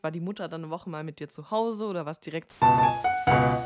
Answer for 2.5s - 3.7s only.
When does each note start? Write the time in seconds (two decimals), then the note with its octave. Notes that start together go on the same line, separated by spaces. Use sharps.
2.62 C#2 B2 A5
2.78 A5
2.83 G#5
3.04 F#5
3.27 C#2 B2 F#5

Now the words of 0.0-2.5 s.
War die Mutter dann eine Woche mal mit dir zu Hause oder war es direkt